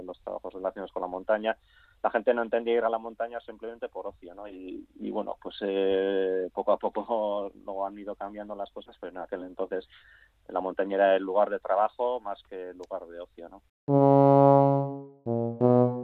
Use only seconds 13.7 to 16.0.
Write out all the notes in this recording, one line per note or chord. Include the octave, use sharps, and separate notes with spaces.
C#3
A#2
B2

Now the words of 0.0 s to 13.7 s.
los trabajos relacionados con la montaña. La gente no entendía ir a la montaña simplemente por ocio, ¿no? Y, bueno, pues eh, poco a poco luego han ido cambiando las cosas, pero en aquel entonces la montaña era el lugar de trabajo más que el lugar de ocio, ¿no?